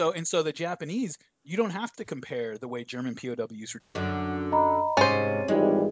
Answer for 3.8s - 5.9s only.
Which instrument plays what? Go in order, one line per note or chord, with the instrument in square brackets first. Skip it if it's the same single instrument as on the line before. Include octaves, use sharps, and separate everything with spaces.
[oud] F#2 D3
[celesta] D#5 A#5 B5
[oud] G#2 C3 [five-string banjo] C#4 C5 [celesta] A6 D#7
[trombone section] G#1 E3 G3 [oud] G#3 [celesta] D#4 F4 D5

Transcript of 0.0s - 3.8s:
so and so the Japanese, you don't have to compare the way German POWs were